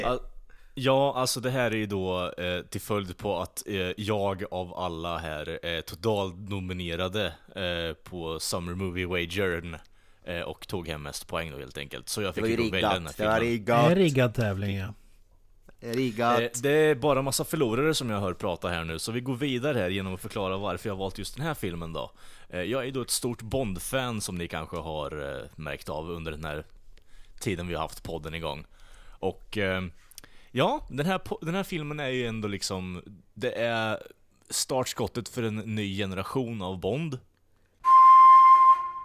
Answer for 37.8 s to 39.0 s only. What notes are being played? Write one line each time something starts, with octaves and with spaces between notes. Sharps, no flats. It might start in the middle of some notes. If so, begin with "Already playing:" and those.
C6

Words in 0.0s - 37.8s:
Al- Ja, alltså det här är ju då eh, till följd på att eh, jag av alla här är totalnominerade eh, på Summer Movie Wagern Eh, och tog hem mest poäng då helt enkelt. Så jag fick ju då välja den här riggat. Det var filmen. Det är en riggat. riggad tävling ja. Riggat. Eh, Det är bara massa förlorare som jag hör prata här nu, så vi går vidare här genom att förklara varför jag har valt just den här filmen då. Eh, Jag är då ett stort Bond-fan som ni kanske har eh, märkt av under den här tiden vi har haft podden igång. Och eh, ja, den här, den här filmen är ju ändå liksom, det är startskottet för en ny generation av Bond.